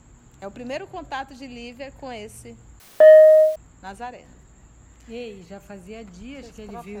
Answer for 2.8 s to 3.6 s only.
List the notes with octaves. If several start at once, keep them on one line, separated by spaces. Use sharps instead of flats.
D#5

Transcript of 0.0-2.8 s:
É o primeiro contato de Lívia com esse